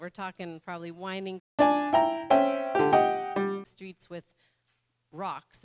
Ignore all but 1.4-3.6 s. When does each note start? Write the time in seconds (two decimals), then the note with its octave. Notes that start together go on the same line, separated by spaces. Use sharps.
1.59 D4 D5 G#5
1.93 E4 G5 A#5
2.30 C4 C#4 E5 G5
2.75 D3 G4
2.93 G4 D#5 F#5 G5
3.36 G3